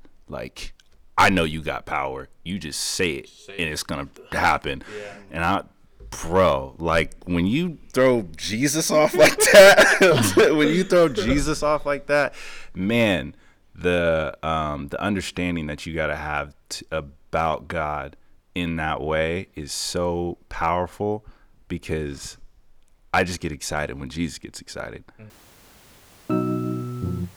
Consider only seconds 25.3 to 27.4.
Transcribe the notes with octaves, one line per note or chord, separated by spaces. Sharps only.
B2 F#3 D#4 E6
F#2 F3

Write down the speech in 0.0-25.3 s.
Like, I know you got power. You just say it, and it's gonna happen." And I, bro, like when you throw Jesus off like that, when you throw Jesus off like that, man, the um the understanding that you got to have t- about God in that way is so powerful because I just get excited when Jesus gets excited.